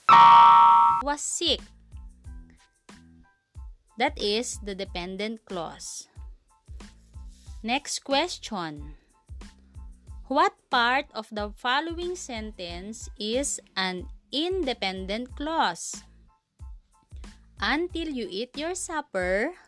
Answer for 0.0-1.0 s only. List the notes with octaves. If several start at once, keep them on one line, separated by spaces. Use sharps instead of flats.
A#5 C#6 D6 E6